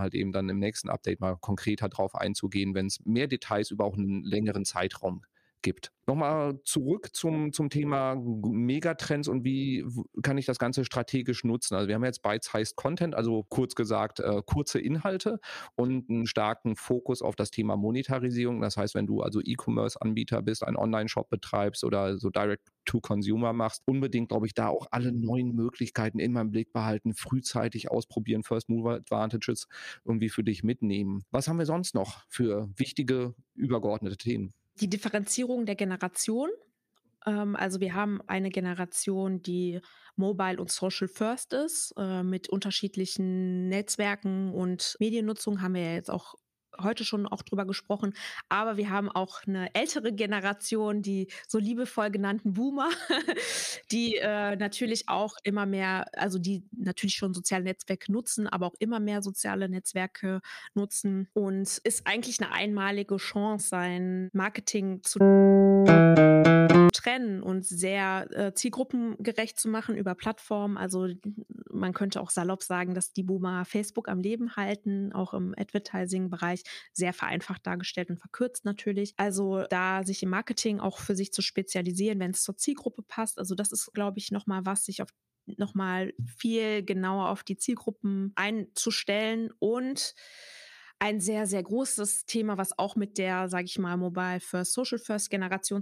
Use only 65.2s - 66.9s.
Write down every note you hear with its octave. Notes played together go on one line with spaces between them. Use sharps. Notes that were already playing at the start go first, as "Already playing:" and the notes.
Already playing: G3
E3
D#3
E3
E3
F3